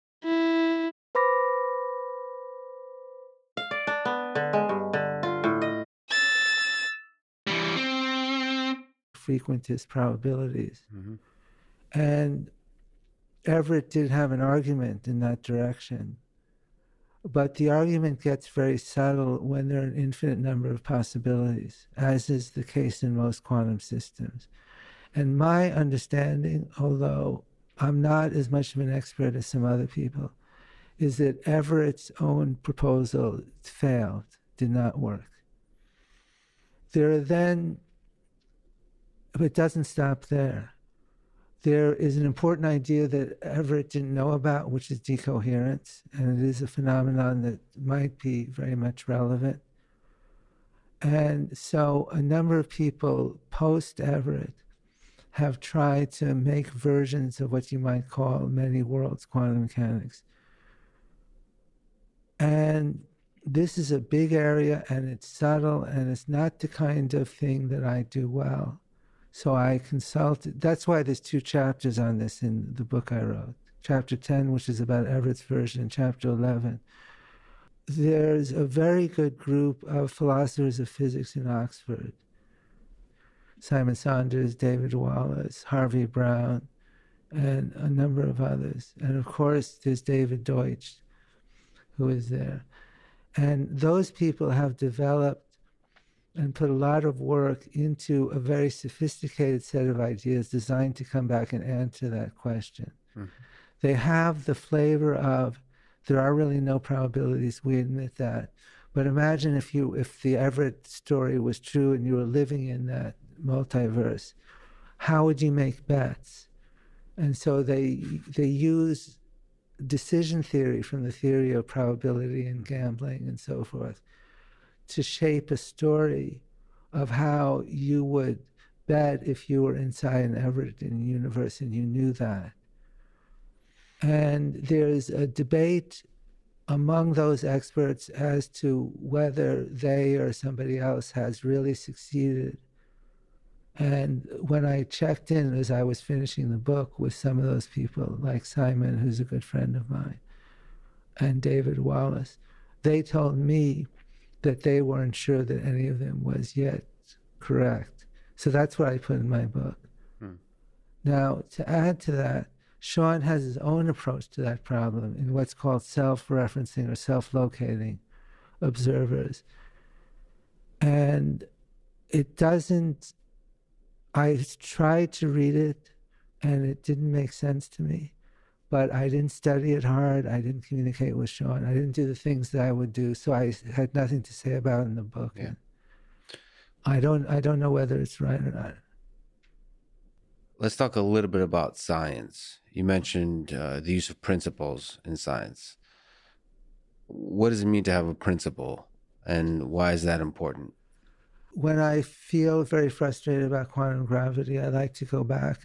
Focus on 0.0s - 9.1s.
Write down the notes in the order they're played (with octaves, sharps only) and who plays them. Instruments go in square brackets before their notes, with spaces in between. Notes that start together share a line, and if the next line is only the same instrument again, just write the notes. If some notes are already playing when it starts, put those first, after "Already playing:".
[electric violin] E4
[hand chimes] B4 C5 B5 D6 A#6
[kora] F5
D5
D4
B3
D3
G#3
G2
D3
F4
A2
D#5
[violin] E6 A6
[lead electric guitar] E3 G3
C4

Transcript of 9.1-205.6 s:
frequentist probabilities. Mm-hmm. And Everett did have an argument in that direction. But the argument gets very subtle when there are an infinite number of possibilities, as is the case in most quantum systems. And my understanding, although I'm not as much of an expert as some other people, is that Everett's own proposal failed, did not work. There are then, but it doesn't stop there there is an important idea that Everett didn't know about, which is decoherence, and it is a phenomenon that might be very much relevant. And so a number of people post Everett have tried to make versions of what you might call many worlds quantum mechanics. And this is a big area and it's subtle and it's not the kind of thing that I do well. So I consulted. That's why there's two chapters on this in the book I wrote. Chapter 10, which is about Everett's version, and chapter 11. There's a very good group of philosophers of physics in Oxford Simon Saunders, David Wallace, Harvey Brown, and a number of others. And of course, there's David Deutsch, who is there. And those people have developed and put a lot of work into a very sophisticated set of ideas designed to come back and answer that question. Hmm. They have the flavor of There are really no probabilities. We admit that. But imagine if you if the Everett story was true and you were living in that multiverse, how would you make bets? And so they they use decision theory from the theory of probability and gambling and so forth to shape a story of how you would bet if you were inside an Everettian universe and you knew that. And there's a debate among those experts as to whether they or somebody else has really succeeded. And when I checked in as I was finishing the book with some of those people, like Simon, who's a good friend of mine, and David Wallace, they told me that they weren't sure that any of them was yet correct. So that's what I put in my book. Hmm. Now, to add to that, Sean has his own approach to that problem in what's called self referencing or self locating observers. And it doesn't, I tried to read it and it didn't make sense to me. But I didn't study it hard. I didn't communicate with Sean. I didn't do the things that I would do. So I had nothing to say about in the book. Yeah. I don't I don't know whether it's right or not. Let's talk a little bit about science. You mentioned uh, the use of principles in science. What does it mean to have a principle, and why is that important? When I feel very frustrated about quantum gravity, I like to go back